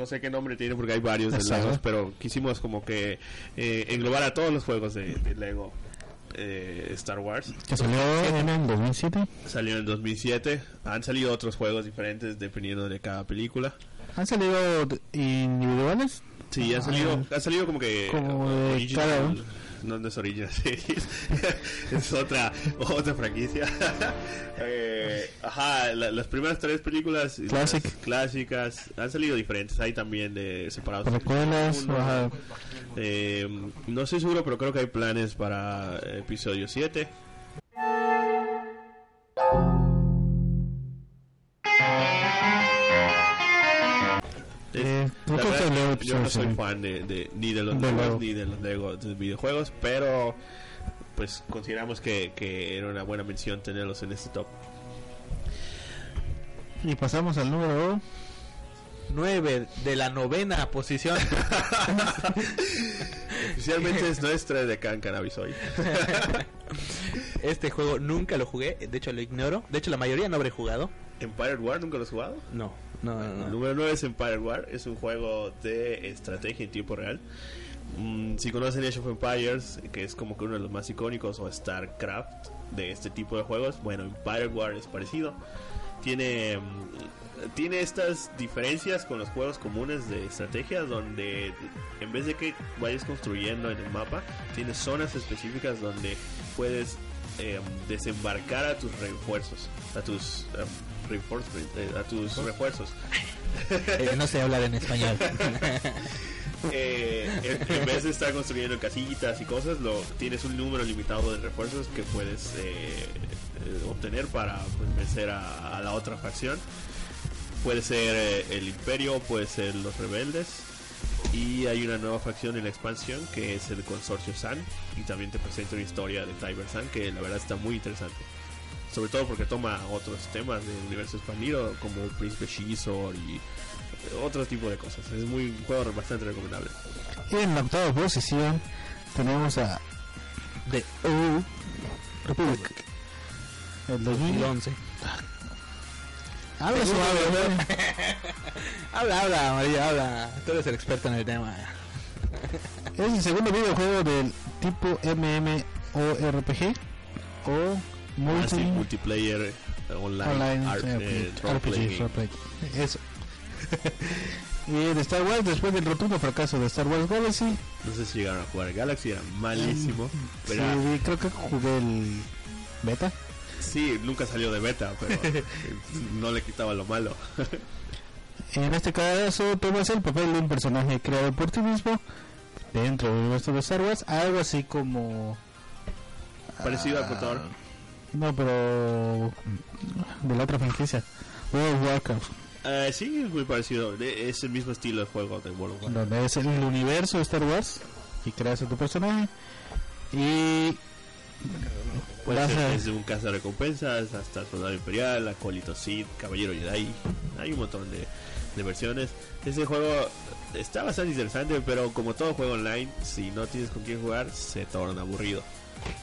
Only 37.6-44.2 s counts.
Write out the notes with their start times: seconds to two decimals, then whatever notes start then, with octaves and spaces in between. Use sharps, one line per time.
37.77 A#3 A4 F#5 A5
39.37 C5 E5 F#5 G#5 A5 D#6
39.52 G#1 C3 F3
41.66 G#4
41.79 C3
41.99 F#3
42.23 G3
42.43 G#3
42.60 C5
42.89 F2
43.09 G#4
43.40 F4
43.63 D#4
43.82 B3
44.01 G2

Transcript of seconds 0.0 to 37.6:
no sé qué nombre tiene porque hay varios de. Legos, pero quisimos como que eh, englobar a todos los juegos de, de Lego eh, Star Wars. Que salió en el 2007. Salió en 2007. Han salido otros juegos diferentes dependiendo de cada película. ¿Han salido individuales? Sí, han salido, ha salido como que Como de original- cada. No, no es Series, es otra otra franquicia. Eh, ajá, la- las primeras tres películas Classic. clásicas han salido diferentes. Hay también de separados. Ajá. eh, no estoy seguro, pero creo que hay planes para episodio 7.